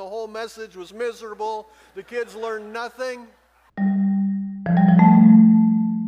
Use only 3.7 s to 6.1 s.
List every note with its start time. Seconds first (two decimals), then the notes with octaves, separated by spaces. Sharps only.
3.78 G3
4.66 F3
4.77 G3
4.88 F3
4.99 A3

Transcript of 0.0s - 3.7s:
The whole message was miserable. The kids learned nothing.